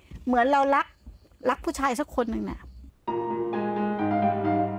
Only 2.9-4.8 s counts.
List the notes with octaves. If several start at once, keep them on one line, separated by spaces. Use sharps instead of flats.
A#2 A#5
A#2
G#3 G#5
G#3
G#2 G5
F5
G3 G5
G#2 F5